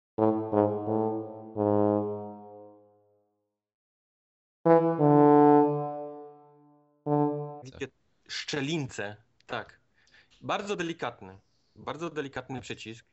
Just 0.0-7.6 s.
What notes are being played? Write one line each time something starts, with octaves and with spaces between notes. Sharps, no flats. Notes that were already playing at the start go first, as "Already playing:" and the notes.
A2
G#2
A2
G#2
E3
D3
D3